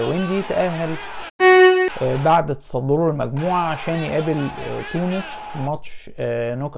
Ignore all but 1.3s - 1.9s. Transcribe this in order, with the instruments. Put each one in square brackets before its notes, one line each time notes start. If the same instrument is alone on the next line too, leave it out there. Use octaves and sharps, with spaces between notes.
[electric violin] F#4